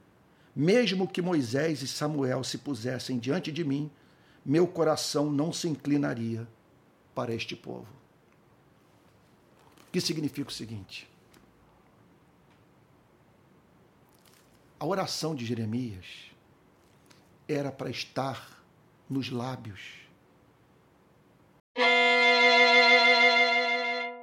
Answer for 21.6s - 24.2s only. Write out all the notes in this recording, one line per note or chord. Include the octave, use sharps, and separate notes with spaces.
B3 F5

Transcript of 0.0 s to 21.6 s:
Mesmo que Moisés e Samuel se pusessem diante de mim, meu coração não se inclinaria para este povo. Que significa o seguinte: a oração de Jeremias era para estar nos lábios